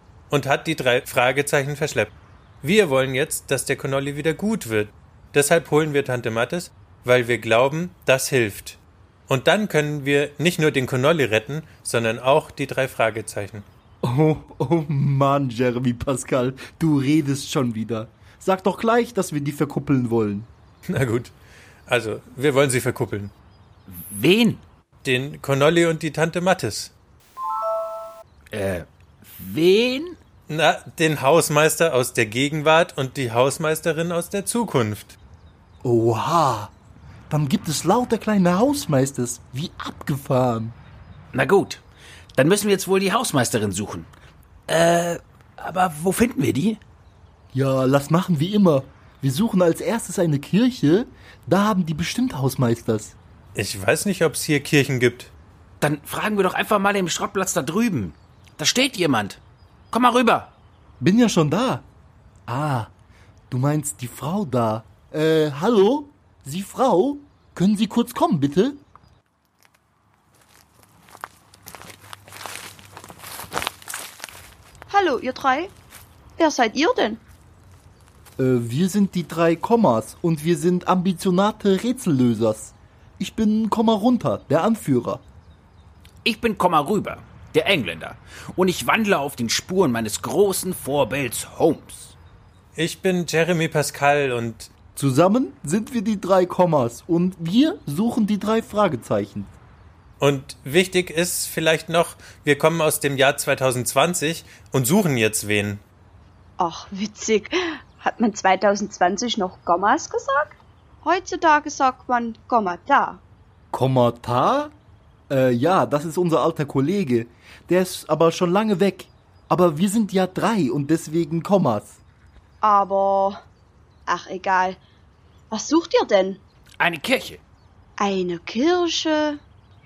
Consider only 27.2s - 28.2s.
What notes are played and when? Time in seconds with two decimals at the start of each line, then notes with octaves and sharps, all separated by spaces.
27.37 C6
27.43 A5
27.50 E6
27.56 C#6
27.62 E5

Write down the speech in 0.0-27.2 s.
und hat die drei Fragezeichen verschleppt. Wir wollen jetzt, dass der Connolly wieder gut wird. Deshalb holen wir Tante Mattes, weil wir glauben, das hilft. Und dann können wir nicht nur den Connolly retten, sondern auch die drei Fragezeichen. Oh, oh Mann, Jeremy Pascal, du redest schon wieder. Sag doch gleich, dass wir die verkuppeln wollen. Na gut. Also, wir wollen sie verkuppeln. Wen? Den Connolly und die Tante Mattes.